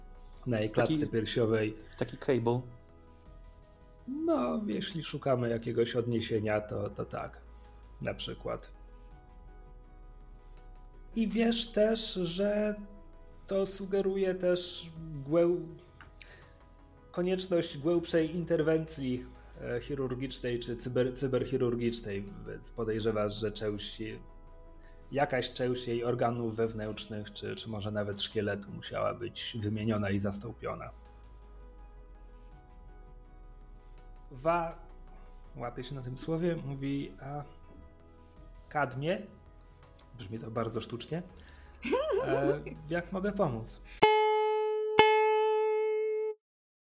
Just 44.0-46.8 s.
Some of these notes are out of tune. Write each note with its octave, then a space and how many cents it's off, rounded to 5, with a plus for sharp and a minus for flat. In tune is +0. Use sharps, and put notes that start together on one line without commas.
A4 -40
A4 -30